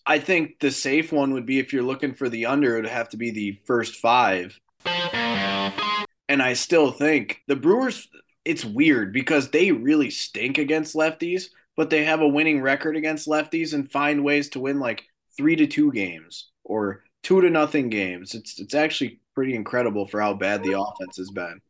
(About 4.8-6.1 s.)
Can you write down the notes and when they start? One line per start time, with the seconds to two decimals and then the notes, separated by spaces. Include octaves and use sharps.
4.87 C5 A5
5.14 A#2
5.35 G2
5.79 G#4 C6